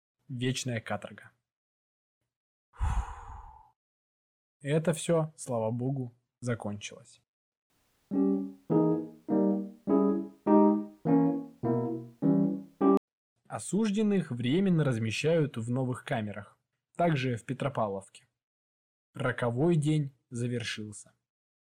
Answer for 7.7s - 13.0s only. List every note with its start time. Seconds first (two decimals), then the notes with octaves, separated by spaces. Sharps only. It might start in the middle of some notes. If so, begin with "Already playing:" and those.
8.11 G3 C#4 G4
8.70 E3 A#3 D#4 G#4
9.28 G3 A#3 D#4
9.87 G3 C#4 E4 G#4
10.46 G#3 D#4 G4
11.05 E3 A#3 C#4
11.63 B2 A#3 E4
12.22 E3 G3 C#4
12.81 G3 C#4 E4 G4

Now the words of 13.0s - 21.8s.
Осужденных временно размещают в новых камерах, также в Петропавловке. Роковой день завершился.